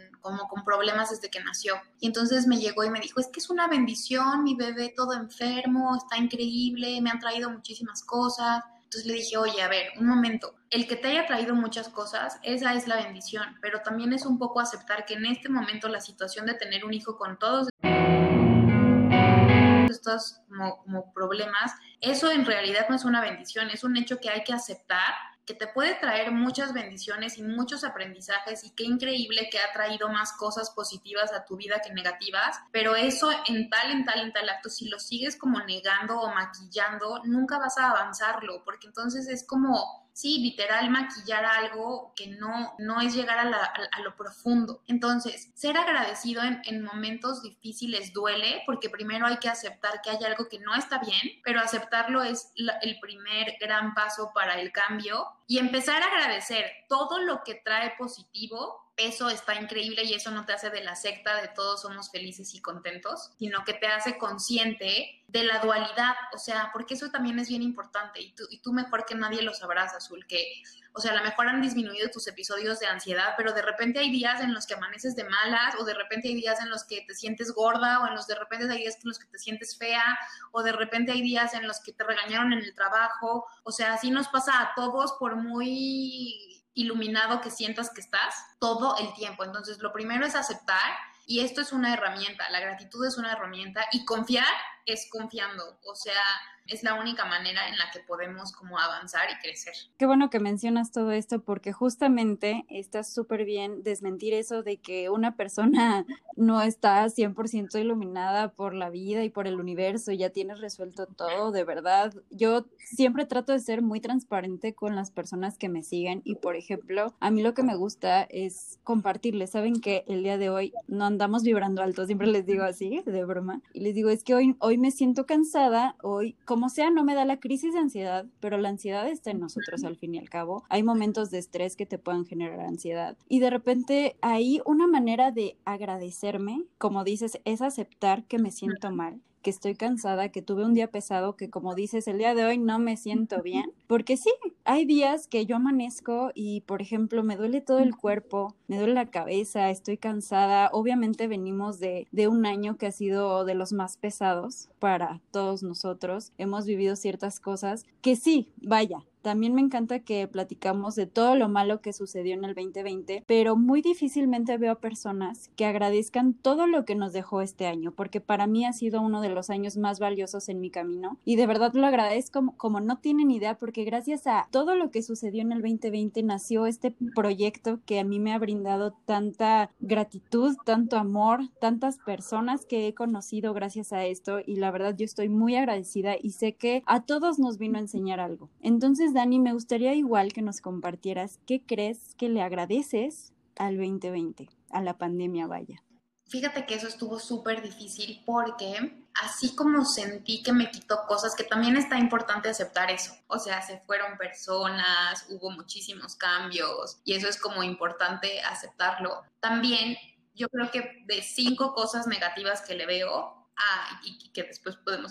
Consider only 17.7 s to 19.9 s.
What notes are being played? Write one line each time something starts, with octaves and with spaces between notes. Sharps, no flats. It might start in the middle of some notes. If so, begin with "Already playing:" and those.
F2 E3 D#4 F#4
G1 A#2
G#1 G#3 B3
G2 A#2 F#3 F#5
A3 B3 G#4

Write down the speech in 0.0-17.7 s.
como con problemas desde que nació. Y entonces me llegó y me dijo, es que es una bendición, mi bebé todo enfermo, está increíble, me han traído muchísimas cosas entonces le dije, oye, a ver, un momento, el que te haya traído muchas cosas, esa es la bendición, pero también es un poco aceptar que en este momento la situación de tener un hijo con todos